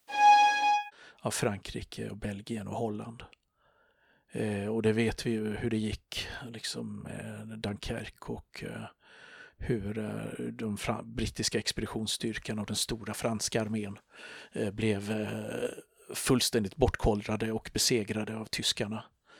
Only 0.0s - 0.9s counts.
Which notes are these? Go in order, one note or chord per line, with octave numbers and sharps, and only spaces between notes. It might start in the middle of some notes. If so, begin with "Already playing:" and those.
G#5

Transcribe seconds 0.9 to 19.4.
av Frankrike och Belgien och Holland. Eh, och det vet vi ju hur det gick liksom med Dunkerque och eh, hur eh, de brittiska expeditionsstyrkan och den stora franska armén eh, blev eh, fullständigt bortkollrade och besegrade av tyskarna